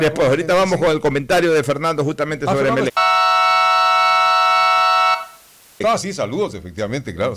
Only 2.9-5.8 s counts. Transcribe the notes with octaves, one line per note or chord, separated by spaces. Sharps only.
E5 F#5 A#5 C#6 E6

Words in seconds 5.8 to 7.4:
Está, sí, saludos, efectivamente, claro.